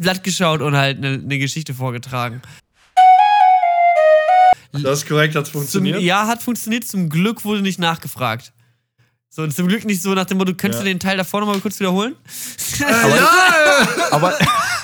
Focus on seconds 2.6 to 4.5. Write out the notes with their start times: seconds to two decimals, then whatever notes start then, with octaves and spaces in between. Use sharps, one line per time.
2.97 F#5
3.19 G#5
3.40 F#5
3.62 F5
3.96 D#5
4.29 F#5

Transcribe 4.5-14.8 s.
Das ist korrekt, hat Zum, funktioniert. ja, hat funktioniert. Zum Glück wurde nicht nachgefragt. So, und zum Glück nicht so nach dem Motto, könntest Ja. du den Teil davor nochmal kurz wiederholen? Aber,